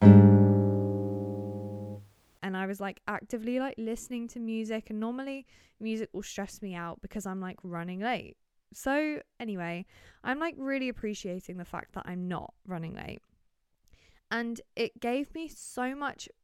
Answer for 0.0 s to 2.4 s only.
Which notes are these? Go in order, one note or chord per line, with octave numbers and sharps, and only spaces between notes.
G#2 G3 D4